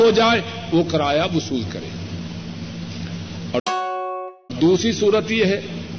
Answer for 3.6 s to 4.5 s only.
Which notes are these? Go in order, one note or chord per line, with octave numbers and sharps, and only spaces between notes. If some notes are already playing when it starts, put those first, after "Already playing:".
F#4 C#5